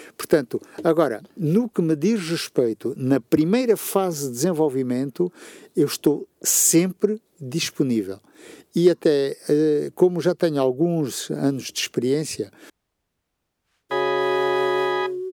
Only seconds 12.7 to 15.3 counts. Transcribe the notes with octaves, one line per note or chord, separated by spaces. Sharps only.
C#3 F#4 D#5 G#5 B5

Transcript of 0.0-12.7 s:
Portanto, agora, no que me diz respeito, na primeira fase de desenvolvimento, eu estou sempre disponível. E até, eh, como já tenho alguns anos de experiência,